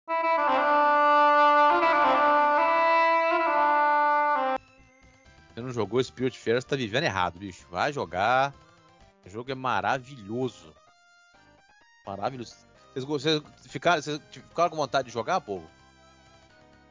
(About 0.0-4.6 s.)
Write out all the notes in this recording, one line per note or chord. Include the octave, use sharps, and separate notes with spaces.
E4
E4
D4
C4
D4
F4
E4
D4
C4
D4
E4
F4
E4
D4
C4